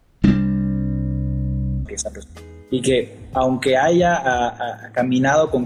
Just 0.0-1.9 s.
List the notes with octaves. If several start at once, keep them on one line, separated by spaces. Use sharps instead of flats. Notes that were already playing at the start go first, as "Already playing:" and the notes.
C2 G3 C4 D4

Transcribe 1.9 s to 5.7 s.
que esa persona y que aunque haya caminado con